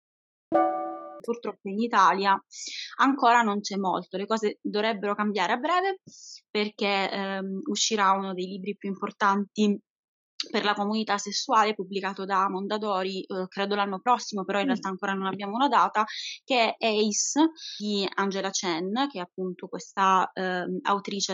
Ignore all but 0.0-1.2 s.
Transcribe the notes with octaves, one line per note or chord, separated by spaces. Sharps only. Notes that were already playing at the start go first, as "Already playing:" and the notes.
E4 D5 F#5